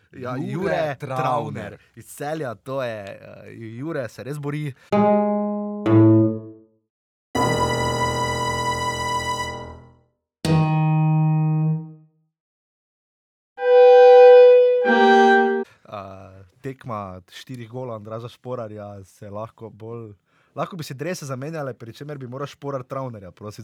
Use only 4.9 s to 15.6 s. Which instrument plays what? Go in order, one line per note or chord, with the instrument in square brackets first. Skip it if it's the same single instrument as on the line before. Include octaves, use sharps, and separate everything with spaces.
[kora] G#3
A2
[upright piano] E1 D#2 [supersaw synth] B5
[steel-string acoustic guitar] D#3
[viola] B4 [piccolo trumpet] G5
[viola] A#3 G4 [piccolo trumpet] G5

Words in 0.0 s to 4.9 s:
Ja, Jure Jure. Travner iz celja, to je, uh, Jure se res bori,